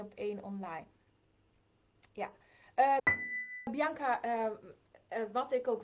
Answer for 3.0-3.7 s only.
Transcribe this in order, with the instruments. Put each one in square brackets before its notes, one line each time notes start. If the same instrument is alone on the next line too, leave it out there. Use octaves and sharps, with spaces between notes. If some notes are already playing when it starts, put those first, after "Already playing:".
[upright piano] B6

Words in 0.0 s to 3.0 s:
op één online. Ja, uh,